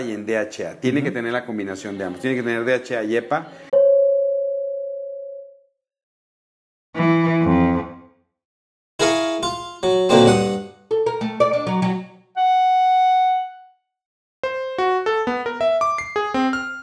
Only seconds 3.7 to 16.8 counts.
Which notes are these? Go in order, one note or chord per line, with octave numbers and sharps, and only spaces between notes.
C5 C#5
E3
F2
E4 G#4 A#4 F5 G#5 C#6
F4
F#3
A#2 D3 F#3 A#3 C4
G2 F#5 D#6
A4
A#4
A3
D5
D4
F#3
F#3
F#5
C5
F#4
A4
B3
A#4
E5
D6
C7
G#4
C4
F6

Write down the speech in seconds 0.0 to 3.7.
y en DHA. Tiene que tener la combinación de ambos. Tiene que tener DHA y EPA